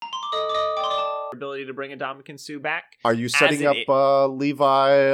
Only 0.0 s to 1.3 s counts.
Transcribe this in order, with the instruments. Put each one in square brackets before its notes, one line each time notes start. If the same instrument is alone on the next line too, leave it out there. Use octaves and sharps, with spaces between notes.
[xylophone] A#5
C6
D6
A4 D#5 D#6
D6
D#5 D#6
D5 G5 D6
C6
D5 D6
A5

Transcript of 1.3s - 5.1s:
ability to bring Ndamukong Suh back. Are you setting it- up uh, Levi?